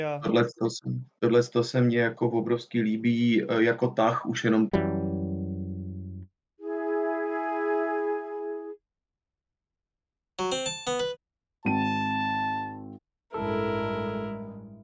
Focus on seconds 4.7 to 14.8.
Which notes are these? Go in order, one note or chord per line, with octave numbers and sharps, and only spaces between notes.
F#2 E3 F#3 G3
E4 G#4
F#3
C4
A5
B3
B4
G#1 C4 A5 D#7
A1 G2 G#3 E4 A4 A#4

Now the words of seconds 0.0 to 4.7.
A... Tohle, to se, tohle to se mně jako obrovský líbí e, jako tah, už jenom